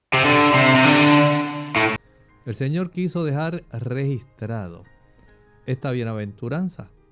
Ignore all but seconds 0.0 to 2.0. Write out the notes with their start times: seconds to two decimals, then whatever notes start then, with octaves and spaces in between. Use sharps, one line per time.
0.13 C3
0.24 D3
0.54 C3
0.75 C3
0.85 D3
1.76 A2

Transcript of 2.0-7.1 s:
El Señor quiso dejar registrado esta bienaventuranza,